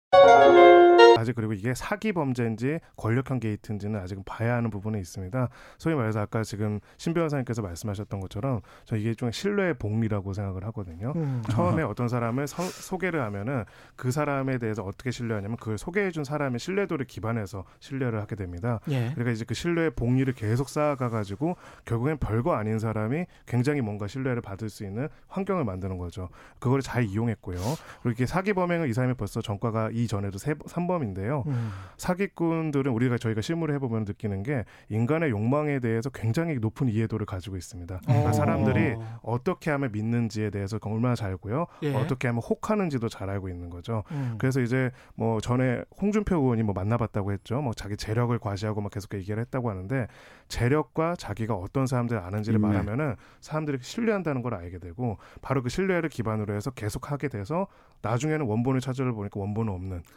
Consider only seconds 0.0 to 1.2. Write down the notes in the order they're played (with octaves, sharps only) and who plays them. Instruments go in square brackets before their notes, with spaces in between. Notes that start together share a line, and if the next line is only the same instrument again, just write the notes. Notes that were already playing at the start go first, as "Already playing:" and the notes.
[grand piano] C#5 [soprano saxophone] F#5
[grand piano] A#4
[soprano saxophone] F5
[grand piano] G#4
[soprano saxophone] C#5
[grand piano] F4
[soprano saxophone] C5
A#4